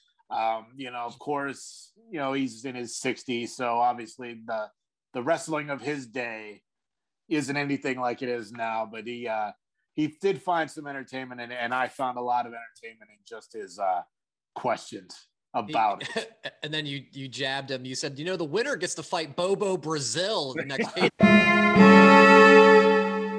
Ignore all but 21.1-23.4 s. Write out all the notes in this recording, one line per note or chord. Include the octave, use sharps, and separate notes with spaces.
G#3 F4 E5
G3 C#4 A4